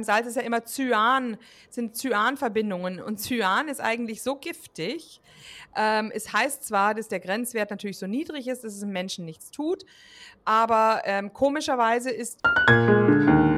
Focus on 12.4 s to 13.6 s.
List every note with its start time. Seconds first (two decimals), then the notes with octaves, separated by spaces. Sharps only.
12.45 F6
12.56 F#6
12.67 A#2 G#6
12.88 G#3
13.08 D3
13.27 D#2